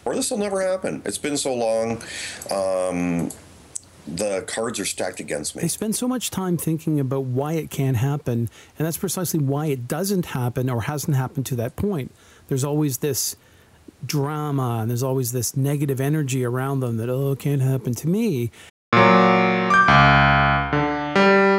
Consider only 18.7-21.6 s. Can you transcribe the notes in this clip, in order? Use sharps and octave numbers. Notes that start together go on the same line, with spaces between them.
A#2 F#3
D6 G6
C#2 D6
D3
G3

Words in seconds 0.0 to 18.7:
or this will never happen. It's been so long. Um, the cards are stacked against me. They spend so much time thinking about why it can't happen, and that's precisely why it doesn't happen or hasn't happened to that point. There's always this drama and there's always this negative energy around them that, oh, can't happen to me.